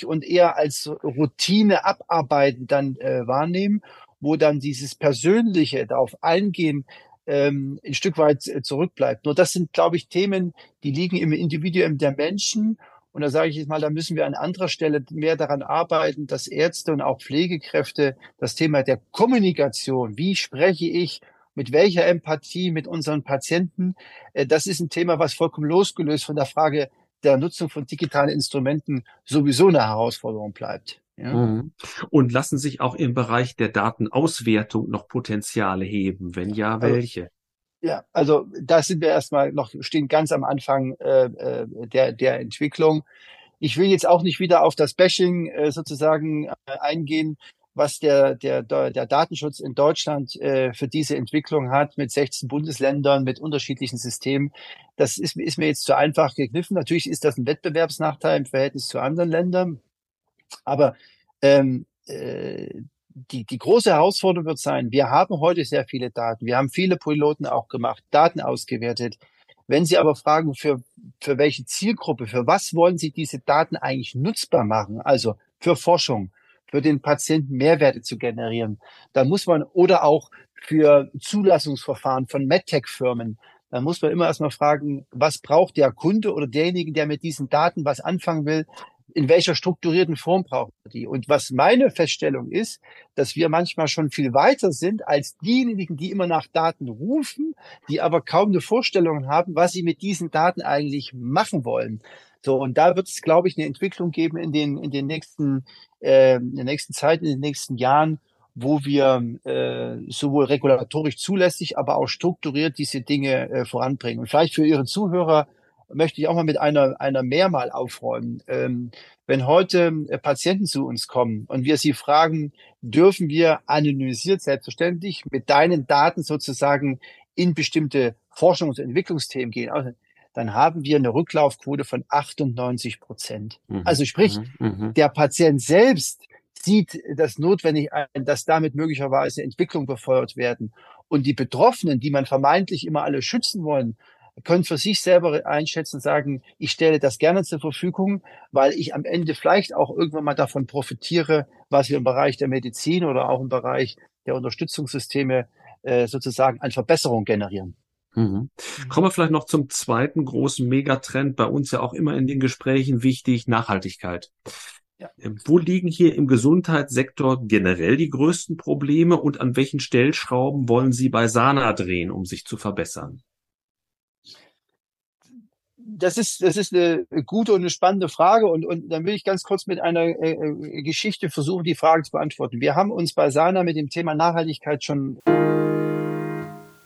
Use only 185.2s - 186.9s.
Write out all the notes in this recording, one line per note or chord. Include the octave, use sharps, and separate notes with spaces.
D#3 G#3 F4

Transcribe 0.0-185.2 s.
und eher als Routine abarbeiten dann äh, wahrnehmen, wo dann dieses Persönliche darauf eingehen ähm, ein Stück weit äh, zurückbleibt. Nur das sind, glaube ich, Themen, die liegen im Individuum der Menschen. Und da sage ich jetzt mal, da müssen wir an anderer Stelle mehr daran arbeiten, dass Ärzte und auch Pflegekräfte das Thema der Kommunikation, wie spreche ich mit welcher Empathie mit unseren Patienten. Äh, das ist ein Thema, was vollkommen losgelöst von der Frage der Nutzung von digitalen Instrumenten sowieso eine Herausforderung bleibt. Ja. Mhm. Und lassen sich auch im Bereich der Datenauswertung noch Potenziale heben? Wenn ja, also, welche? Also, ja, also da sind wir erstmal noch, stehen ganz am Anfang äh, äh, der, der Entwicklung. Ich will jetzt auch nicht wieder auf das Bashing äh, sozusagen äh, eingehen was der, der, der Datenschutz in Deutschland äh, für diese Entwicklung hat, mit 16 Bundesländern, mit unterschiedlichen Systemen. Das ist, ist mir jetzt zu einfach gegriffen. Natürlich ist das ein Wettbewerbsnachteil im Verhältnis zu anderen Ländern. Aber ähm, äh, die, die große Herausforderung wird sein, wir haben heute sehr viele Daten. Wir haben viele Piloten auch gemacht, Daten ausgewertet. Wenn Sie aber fragen, für, für welche Zielgruppe, für was wollen Sie diese Daten eigentlich nutzbar machen? Also für Forschung, für den Patienten Mehrwerte zu generieren. Da muss man oder auch für Zulassungsverfahren von MedTech-Firmen, da muss man immer erstmal fragen, was braucht der Kunde oder derjenige, der mit diesen Daten was anfangen will, in welcher strukturierten Form braucht er die? Und was meine Feststellung ist, dass wir manchmal schon viel weiter sind als diejenigen, die immer nach Daten rufen, die aber kaum eine Vorstellung haben, was sie mit diesen Daten eigentlich machen wollen. So, und da wird es, glaube ich, eine Entwicklung geben in den, in den nächsten, äh, in der nächsten Zeit, in den nächsten Jahren, wo wir äh, sowohl regulatorisch zulässig, aber auch strukturiert diese Dinge äh, voranbringen. Und vielleicht für Ihre Zuhörer möchte ich auch mal mit einer, einer mehr mal aufräumen. Ähm, wenn heute äh, Patienten zu uns kommen und wir sie fragen, dürfen wir anonymisiert selbstverständlich mit deinen Daten sozusagen in bestimmte Forschungs- und Entwicklungsthemen gehen, also dann haben wir eine Rücklaufquote von 98 Prozent. Mhm. Also sprich, mhm. mhm. der Patient selbst sieht das notwendig ein, dass damit möglicherweise Entwicklung befeuert werden. Und die Betroffenen, die man vermeintlich immer alle schützen wollen, können für sich selber einschätzen, sagen, ich stelle das gerne zur Verfügung, weil ich am Ende vielleicht auch irgendwann mal davon profitiere, was wir im Bereich der Medizin oder auch im Bereich der Unterstützungssysteme äh, sozusagen an Verbesserung generieren. Mhm. Kommen wir vielleicht noch zum zweiten großen Megatrend, bei uns ja auch immer in den Gesprächen wichtig, Nachhaltigkeit. Ja. Ähm, wo liegen hier im Gesundheitssektor generell die größten Probleme und an welchen Stellschrauben wollen Sie bei Sana drehen, um sich zu verbessern? Das ist, das ist eine gute und eine spannende Frage. Und, und dann will ich ganz kurz mit einer äh, äh, Geschichte versuchen, die Frage zu beantworten. Wir haben uns bei Sana mit dem Thema Nachhaltigkeit schon,